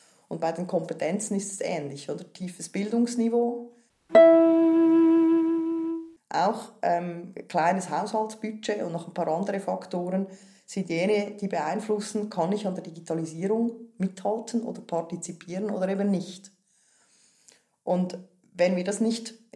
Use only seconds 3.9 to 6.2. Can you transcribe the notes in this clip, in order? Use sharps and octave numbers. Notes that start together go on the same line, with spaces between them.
E4 E5